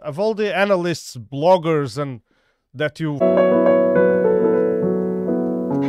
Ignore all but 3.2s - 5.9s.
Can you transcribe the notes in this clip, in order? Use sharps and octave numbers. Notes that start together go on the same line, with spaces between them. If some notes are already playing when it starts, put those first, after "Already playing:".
Already playing: F#3 B3 E4 C#5 E5
C#5
B3 E4
C#5
F#3 B4
A4
B3 E4 A4
B4
F#3
B3 E4
C#3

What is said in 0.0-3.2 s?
of all the analysts, bloggers, and that you